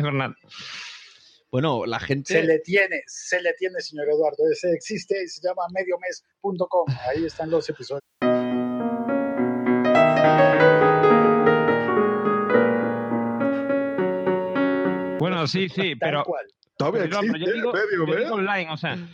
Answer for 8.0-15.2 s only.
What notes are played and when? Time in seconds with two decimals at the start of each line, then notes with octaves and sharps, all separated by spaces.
8.22 B2 D#5
8.51 B2
8.80 A#3
9.08 C#4
9.37 B2
9.66 B2
9.85 D#5
9.95 D#3 E5
10.16 D#5
10.24 D#3
10.38 C#5
10.53 D#3
10.60 B4
10.81 D#3 G#4
11.03 G#4
11.10 A#3
11.24 G#4
11.39 D#3
11.46 A#4
11.68 A#2 A#4
11.88 F#4
11.96 G#3 G#4
12.25 G#3 G#4
12.50 B4
12.54 A#2 A#4
12.83 A#2
13.11 A#2
13.40 C#4
13.69 C#4
13.98 F#3
14.26 F#3
14.55 C#4
14.85 F#3